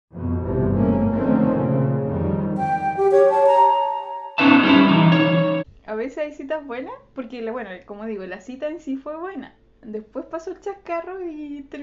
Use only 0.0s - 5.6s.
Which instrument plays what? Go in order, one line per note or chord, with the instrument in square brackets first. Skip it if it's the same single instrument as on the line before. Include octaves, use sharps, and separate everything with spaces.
[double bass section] F2 B2
G1 E2 G2 C3 F3
G#2 A3 A#3 C#4
D3 D#3 F3 A3 C4 C#4
A#2 C#3
F2 D#3 G3
[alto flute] G5
G4
C#5
A5
A#5
[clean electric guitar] B3 C#4 D#4 B4 E5 A5
G3 C#4 E4
E3 D#4
C#5